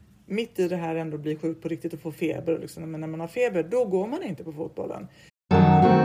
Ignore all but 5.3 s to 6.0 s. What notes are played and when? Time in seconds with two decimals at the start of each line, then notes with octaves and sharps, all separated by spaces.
5.51 F#2 D#3 F#3 A4
5.82 D#3 A3 C4 F#4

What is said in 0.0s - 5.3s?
mitt i det här ändå bli sjuk på riktigt och få feber. Liksom. Men när man har feber, då går man inte på fotbollen.